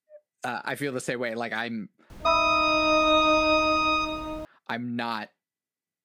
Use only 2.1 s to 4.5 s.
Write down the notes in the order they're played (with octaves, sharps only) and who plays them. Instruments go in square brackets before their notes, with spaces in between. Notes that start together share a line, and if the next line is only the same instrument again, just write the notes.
[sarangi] D#4 [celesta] E5 B5 E6 [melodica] D#6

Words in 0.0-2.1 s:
uh, I feel the same way. Like I'm